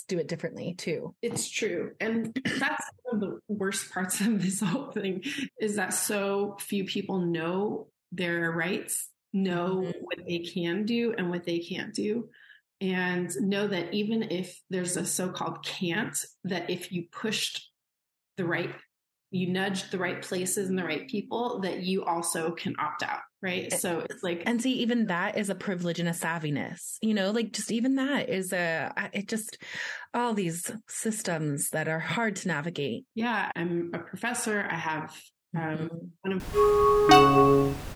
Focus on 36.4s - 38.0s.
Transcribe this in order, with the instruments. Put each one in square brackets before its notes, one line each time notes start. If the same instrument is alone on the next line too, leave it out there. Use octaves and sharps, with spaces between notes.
[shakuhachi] G#4 [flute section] C#6
[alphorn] C#3 [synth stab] D#4 F#5 E7